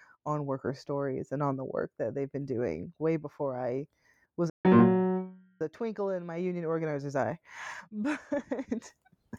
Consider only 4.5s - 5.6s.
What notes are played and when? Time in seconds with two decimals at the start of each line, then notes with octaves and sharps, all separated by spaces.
4.65 F#3
4.72 A#2
4.79 F#3